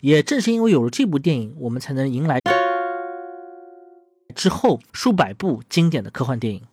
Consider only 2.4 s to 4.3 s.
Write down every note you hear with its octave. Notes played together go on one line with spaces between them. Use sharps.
F4 F#4 C#5